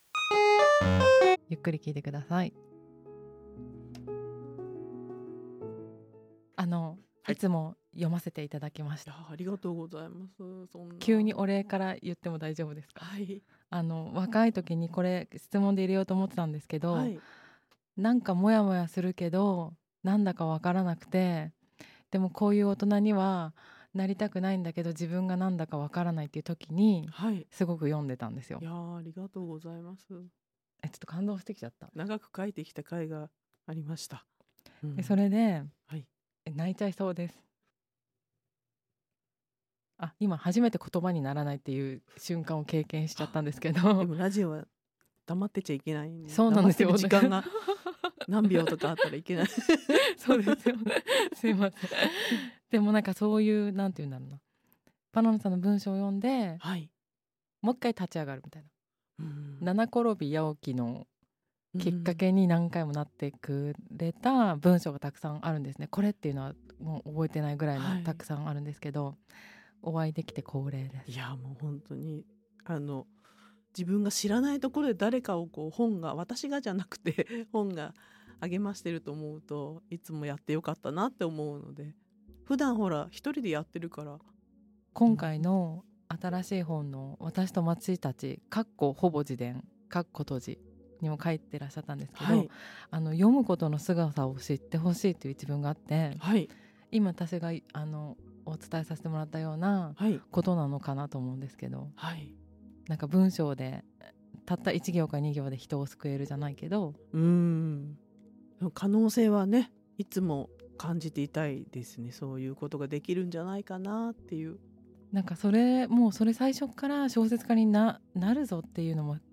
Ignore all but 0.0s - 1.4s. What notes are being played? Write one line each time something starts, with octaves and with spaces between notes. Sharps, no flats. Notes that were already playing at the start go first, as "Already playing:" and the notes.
D#6
G#4
G#4
D5
F#2
C5
F#4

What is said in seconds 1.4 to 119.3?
ゆっくり聞いてください。あの、はい。い、つも読ませていただきました。ありがとうございます。急にお礼から言っても大丈夫ですか？はい。あの若い時にこれ質問で入れようと思ってたんですけど、はいなんかモヤモヤするけどなんだかわからなくてでもこういう大人にはなりたくないんだけど自分がなんだかわからないっていう時にはい。すごく読んでたんですよい。やーありがとうございます。えちょっと感動してきちゃった。長く書いてきた回がありました。うんでそれではいえ泣いちゃいそうです。あ今初めて言葉にならないっていう瞬間を経験しちゃったんですけ でどもラジオは黙ってちゃいけないんで。そうなんですよ時間が何秒とかあったらいけない。そうですよね。すいません。でもなんかそういうなんて言うんだろうなバナナさんの文章を読んではい。もう一回立ち上がるみたいな。うん七転び八起きのきっかけに何回もなってくれた文章がたくさんあるんですね。これっていうのはもう覚えてないぐらいはいのたくさんあるんですけど、お会いできて光栄です。いやもう本当にあの自分が知らないところで誰かをこう本が私がじゃなくて 本が励ましてると思うといつもやってよかったなって思うので。普段ほら一人でやってるから。今回の新しい本の私と松たちかっこほぼ自伝かっこ閉じにも書いてらっしゃったんですけど、はい。あの読むことの姿を知ってほしいという一文があってはい。今私があのお伝えさせてもらったようなはい。ことなのかなと思うんですけど。はいなんか文章で たった1行か2行で人を救えるじゃないけどうーん 可能性はねいつも感じていたいですね。そういうことができるんじゃないかなっていう。なんかそれもうそれ最初から小説家にななるぞっていうのも